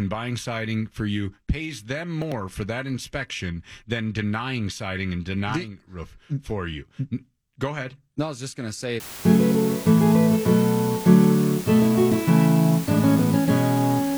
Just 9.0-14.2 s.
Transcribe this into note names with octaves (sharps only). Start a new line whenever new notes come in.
C#3 F#3 A3 G#4
B4
A4
B4
A2 E3 A3 A4
G#4
B4
A4
B2 F#3 A3 A4
D3 F#3 A3
B2 A3 A4
E4
F#4
E4
C#3 E3 A3
A2 E3 G#3 D4
C#4
B3
C#4
B2 G#3 C#4